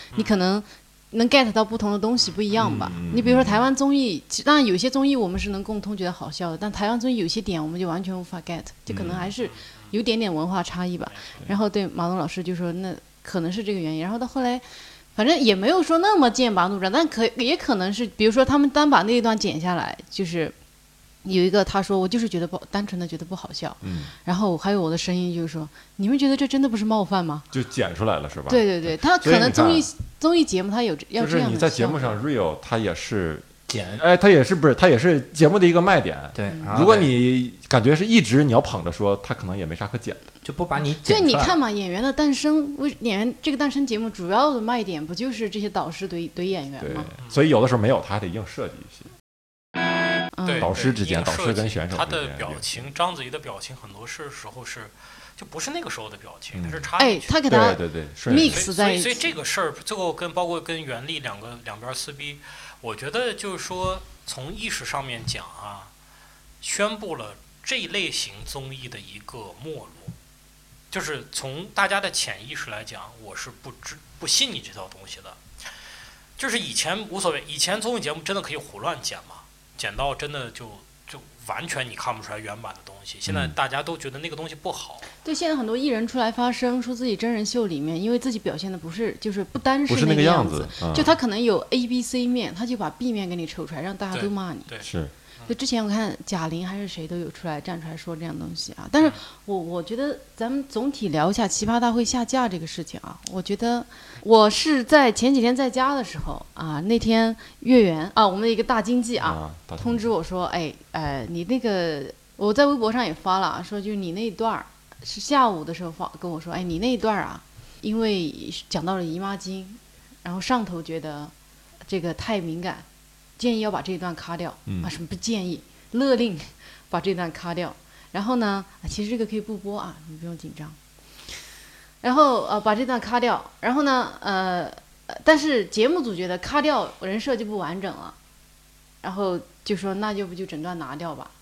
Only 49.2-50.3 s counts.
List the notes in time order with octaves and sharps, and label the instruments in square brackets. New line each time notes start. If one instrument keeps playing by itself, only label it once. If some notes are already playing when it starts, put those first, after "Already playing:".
[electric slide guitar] F2 E4 [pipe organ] F#5 G#6